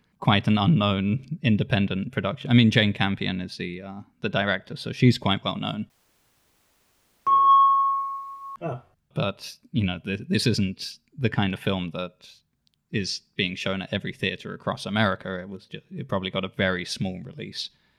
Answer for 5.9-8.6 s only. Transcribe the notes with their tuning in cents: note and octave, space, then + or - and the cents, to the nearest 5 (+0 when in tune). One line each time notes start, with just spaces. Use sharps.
C#6 -20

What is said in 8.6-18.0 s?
Oh. But you know, th- this isn't the kind of film that is being shown at every theater across America. It was just, it probably got a very small release.